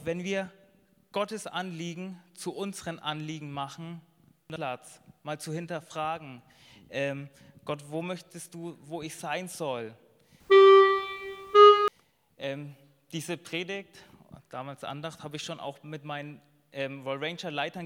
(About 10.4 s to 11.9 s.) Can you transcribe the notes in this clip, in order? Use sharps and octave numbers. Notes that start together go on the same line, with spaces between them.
G4
G#4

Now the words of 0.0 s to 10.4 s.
wenn wir Gottes Anliegen zu unseren Anliegen machen, Platz mal zu hinterfragen, ähm, Gott, wo möchtest du, wo ich sein soll?